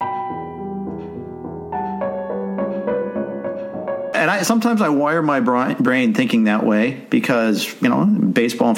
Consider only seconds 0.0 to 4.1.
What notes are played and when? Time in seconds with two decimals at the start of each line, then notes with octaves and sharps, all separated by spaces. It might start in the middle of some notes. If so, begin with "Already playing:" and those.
0.01 B2 G5 B5
0.30 E2
0.58 G3
0.87 E2
1.15 B2
1.44 E2
1.72 G3 F#5 A5
2.01 B1 C#5
2.30 G3 B4
2.58 C#2 C#5
2.87 C#2 B4 D5
3.16 C#2 C#5
3.44 B1 C#5
3.73 B1
3.88 C#5